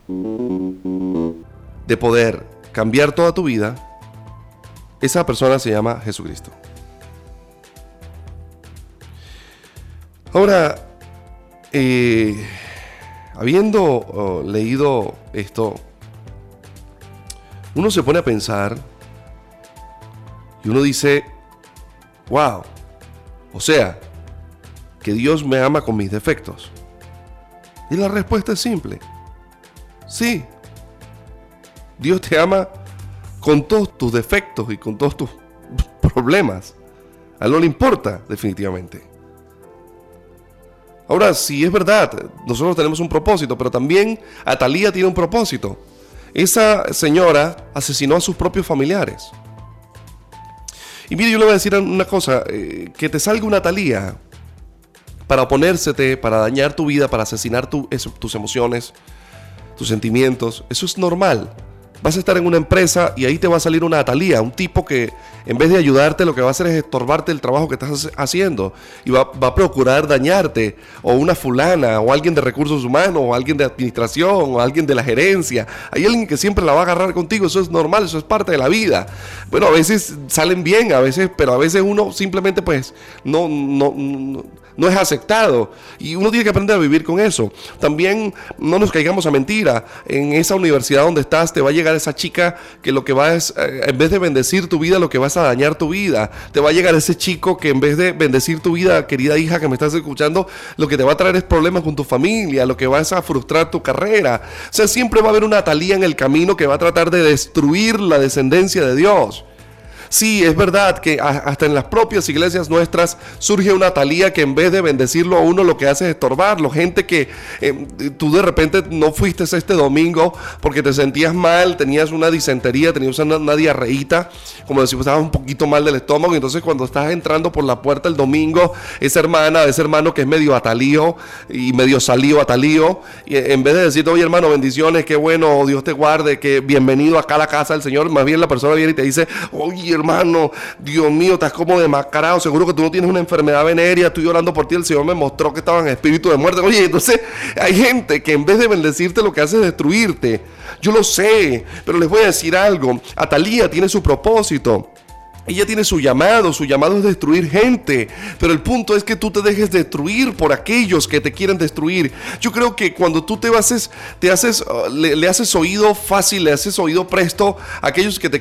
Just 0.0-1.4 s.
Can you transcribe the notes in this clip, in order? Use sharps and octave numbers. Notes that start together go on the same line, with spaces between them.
F#2
A2
B2
F#2
F#2
F#2
F#2
E2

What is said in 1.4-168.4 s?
de poder cambiar toda tu vida, esa persona se llama Jesucristo. Ahora, eh, Habiendo oh, leído esto, uno se pone a pensar y uno dice, wow, o sea, que Dios me ama con mis defectos. Y la respuesta es simple, sí, Dios te ama con todos tus defectos y con todos tus problemas. A él no le importa, definitivamente. Ahora, si es verdad, nosotros tenemos un propósito, pero también Atalía tiene un propósito. Esa señora asesinó a sus propios familiares. Y mire, yo le voy a decir una cosa, eh, que te salga una Atalía para oponérsete, para dañar tu vida, para asesinar tus emociones, tus sentimientos, eso es normal. Vas a estar en una empresa y ahí te va a salir una Atalía, un tipo que en vez de ayudarte lo que va a hacer es estorbarte el trabajo que estás haciendo y va, a procurar dañarte, o una fulana, o alguien de recursos humanos, o alguien de administración, o alguien de la gerencia. Hay alguien que siempre la va a agarrar contigo, eso es normal, eso es parte de la vida. Bueno, a veces salen bien, a veces, pero a veces uno simplemente pues no, no, no no es aceptado. Y uno tiene que aprender a vivir con eso. También no nos caigamos a mentira. En esa universidad donde estás te va a llegar esa chica que lo que va es, eh, en vez de bendecir tu vida, lo que vas a dañar tu vida. Te va a llegar ese chico que en vez de bendecir tu vida, querida hija que me estás escuchando, lo que te va a traer es problemas con tu familia, lo que vas a frustrar tu carrera. O sea, siempre va a haber una talía en el camino que va a tratar de destruir la descendencia de Dios. Sí, es verdad que hasta en las propias iglesias nuestras surge una talía que en vez de bendecirlo a uno lo que hace es estorbarlo. Gente que eh, tú de repente no fuiste este domingo porque te sentías mal, tenías una disentería, tenías una, una diarreíta, como decimos, estabas un poquito mal del estómago. Entonces cuando estás entrando por la puerta el domingo, esa hermana, ese hermano que es medio atalío y medio salido atalío, y en vez de decirte, oye hermano, bendiciones, qué bueno, Dios te guarde, que bienvenido acá a la casa del Señor, más bien la persona viene y te dice, oye hermano, Dios mío, estás como demacrado, seguro que tú no tienes una enfermedad venérea, estoy orando por ti, el Señor me mostró que estaba en espíritu de muerte. Oye, entonces hay gente que en vez de bendecirte lo que hace es destruirte. Yo lo sé, pero les voy a decir algo, Atalía tiene su propósito. Ella tiene su llamado, su llamado es destruir gente, pero el punto es que tú te dejes destruir por aquellos que te quieren destruir. Yo creo que cuando tú te haces, te haces, uh, le, haces oído fácil, le haces oído presto a aquellos que te